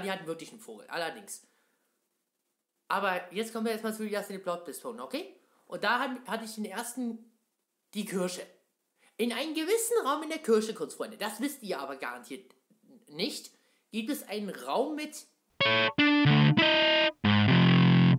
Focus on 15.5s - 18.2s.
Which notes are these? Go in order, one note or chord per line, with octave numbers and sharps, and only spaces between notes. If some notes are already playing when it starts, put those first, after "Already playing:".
A4 C#5
D4
D3 A3
E4 D#5
G#2
C3 F3